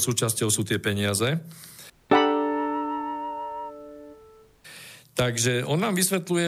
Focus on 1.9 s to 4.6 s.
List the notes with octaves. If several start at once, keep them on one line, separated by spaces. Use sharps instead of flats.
D4 G4 A4 F#5 A#5 B5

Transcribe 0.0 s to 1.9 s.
súčasťou sú tie peniaze.